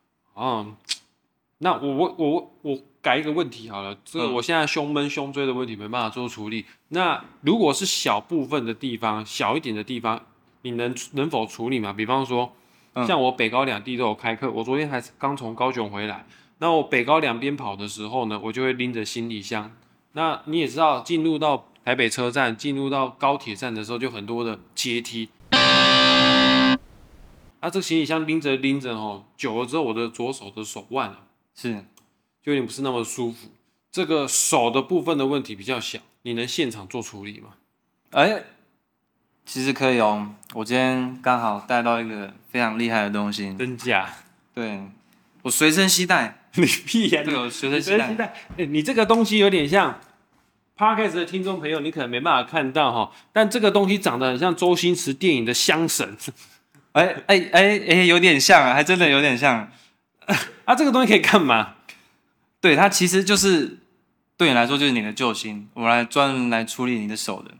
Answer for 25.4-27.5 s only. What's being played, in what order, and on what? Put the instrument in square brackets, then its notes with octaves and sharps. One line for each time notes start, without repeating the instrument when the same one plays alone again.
[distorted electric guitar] C4 D5